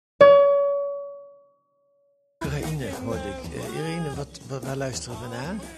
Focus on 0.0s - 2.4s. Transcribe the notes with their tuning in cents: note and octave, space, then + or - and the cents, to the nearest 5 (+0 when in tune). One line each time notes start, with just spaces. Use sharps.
C#5 +35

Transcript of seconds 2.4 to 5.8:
Oekraïne hoorde ik. waar luisteren we naar?